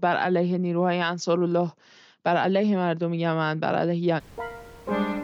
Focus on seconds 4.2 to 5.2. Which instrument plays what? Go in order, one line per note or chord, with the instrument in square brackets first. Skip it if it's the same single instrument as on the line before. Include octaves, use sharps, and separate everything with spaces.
[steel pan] A#4 F5 B5
[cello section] G3 G#3 D4 [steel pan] G#4 C5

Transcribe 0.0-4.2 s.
بر علیه نیروهای انصارالله بر علیه مردم یمن بر علیه